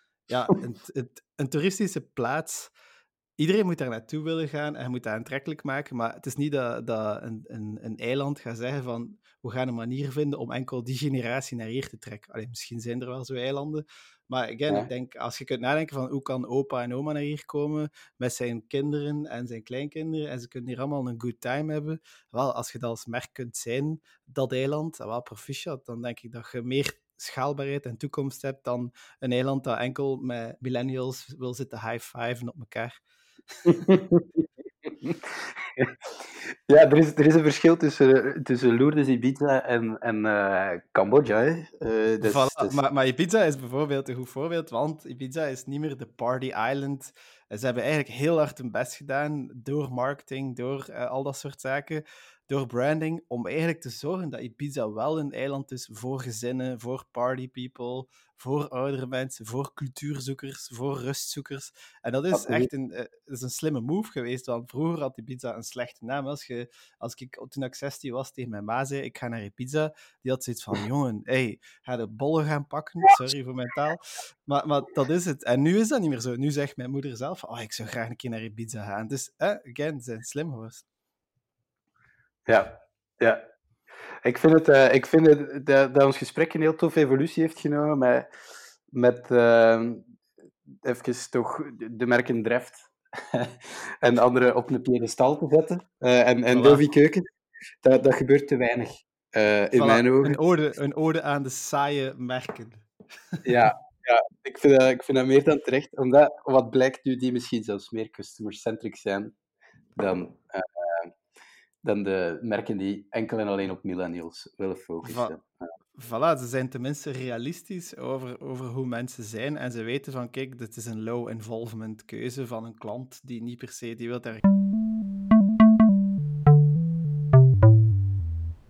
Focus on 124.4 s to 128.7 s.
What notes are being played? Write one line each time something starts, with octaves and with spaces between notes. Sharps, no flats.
G3
A3
G3
A3
G3
A3
A3
A3
G3
D3
D3
E3
D3
C3
G2
A2
G2
E2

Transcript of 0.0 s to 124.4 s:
ja, een, een, een toeristische plaats iedereen moet daar naartoe willen gaan en je moet dat aantrekkelijk maken, maar het is niet dat, dat een, een, een, eiland gaat zeggen van we gaan een manier vinden om enkel die generatie naar hier te trekken. Allee, misschien zijn er wel zo eilanden, maar again, ik denk, als je kunt nadenken van hoe kan opa en oma naar hier komen met zijn kinderen en zijn kleinkinderen en ze kunnen hier allemaal een good time hebben, wel, als je dat als merk kunt zijn, dat eiland, wel proficiat, dan denk ik dat je meer schaalbaarheid en toekomst hebt dan een eiland dat enkel met millennials wil zitten high-fiven op elkaar. ja, er is, er is een verschil tussen, tussen Lourdes, Ibiza en, en uh, Cambodja. Hè. Uh, dus, dus... Maar, maar Ibiza is bijvoorbeeld een goed voorbeeld, want Ibiza is niet meer de party island. Ze hebben eigenlijk heel hard hun best gedaan door marketing, door uh, al dat soort zaken door branding, om eigenlijk te zorgen dat Ibiza wel een eiland is voor gezinnen, voor party people, voor oudere mensen, voor cultuurzoekers, voor rustzoekers. En dat is echt een, uh, is een slimme move geweest, want vroeger had Ibiza een slechte naam. Als, je, als ik, toen ik 16 was, tegen mijn ma zei, ik ga naar Ibiza, die had zoiets van, jongen, hey, ga de bollen gaan pakken, sorry voor mijn taal. Maar, maar dat is het. En nu is dat niet meer zo. Nu zegt mijn moeder zelf, oh, ik zou graag een keer naar Ibiza gaan. Dus, eh, again, zijn slim geweest. Ja, ja. Ik vind, het, uh, ik vind het, dat, dat ons gesprek een heel toffe evolutie heeft genomen met, met uh, even toch de merken Dreft en andere op een piedestal te zetten. Uh, en en voilà. Dovi Keuken. Dat, dat gebeurt te weinig, in voilà. mijn ogen. Een ode, een ode aan de saaie merken. ja, ja ik, vind dat, ik vind dat meer dan terecht. Omdat, wat blijkt nu, die misschien zelfs meer customer-centric zijn dan dan de merken die enkel en alleen op millennials willen focussen. Voilà, ze zijn tenminste realistisch over, over hoe mensen zijn en ze weten van, kijk, dit is een low-involvement keuze van een klant die niet per se, die wil daar